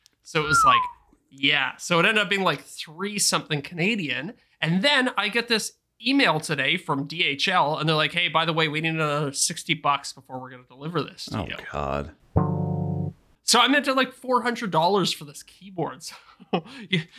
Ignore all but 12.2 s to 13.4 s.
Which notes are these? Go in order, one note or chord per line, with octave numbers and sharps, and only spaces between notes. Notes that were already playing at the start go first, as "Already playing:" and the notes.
G2 D3 F3 F#3